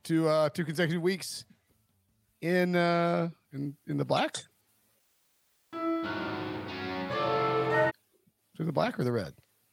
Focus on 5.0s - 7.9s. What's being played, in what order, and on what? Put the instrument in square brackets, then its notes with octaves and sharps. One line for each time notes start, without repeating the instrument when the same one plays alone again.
[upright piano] E4
[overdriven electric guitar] G#2 F#3 [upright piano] F6 F#6
[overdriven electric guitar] F#3 C#4
[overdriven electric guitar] C2 F4 [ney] A4 [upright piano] C#5 D5 D6
[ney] D#5 [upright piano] A5 A#5 F#6